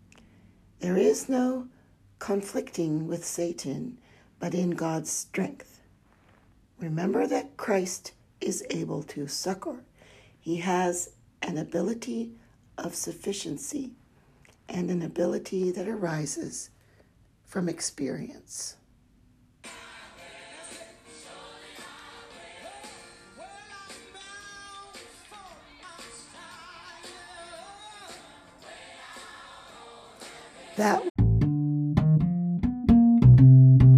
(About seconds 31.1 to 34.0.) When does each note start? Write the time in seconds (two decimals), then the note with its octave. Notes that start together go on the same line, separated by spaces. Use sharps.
31.18 A1
31.41 D3
31.97 D#3
32.20 F3
32.63 B3
32.89 A#3
33.22 B1
33.38 C3
33.80 C3